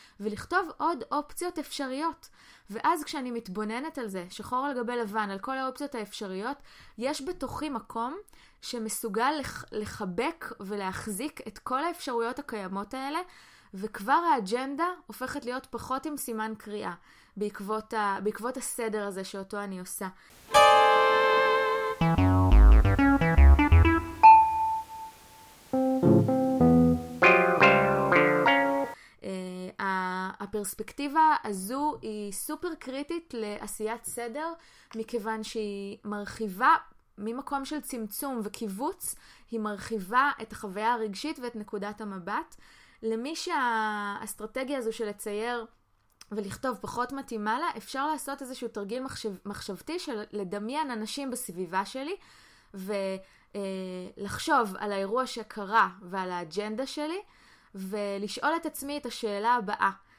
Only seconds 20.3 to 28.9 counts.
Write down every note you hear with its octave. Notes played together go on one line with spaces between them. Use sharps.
A4 C5 D5 D#5 G#5
E3
F#2
G#1
A1
G2
C#4
E3
C#2
D4
E2
E4
A5
C4
A2 C#3 F3
C4
E2 B3
F3 F#3 F4 G4 D#5
C#2 G3 C5 F5
D3 F3
C#4 F5 A#5